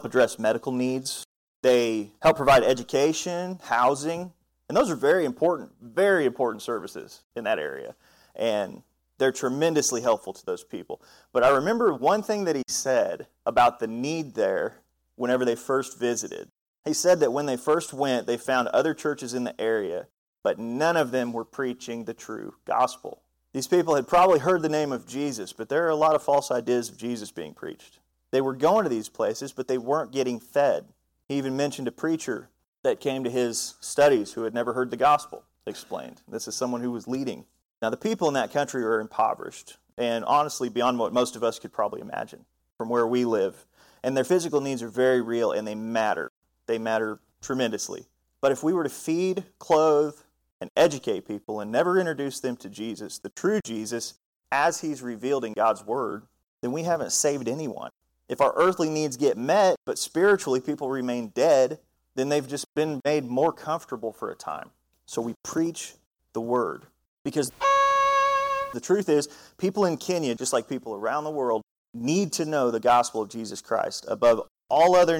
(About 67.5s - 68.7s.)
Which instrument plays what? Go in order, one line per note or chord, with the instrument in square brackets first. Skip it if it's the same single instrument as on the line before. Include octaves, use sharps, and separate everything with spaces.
[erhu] C#5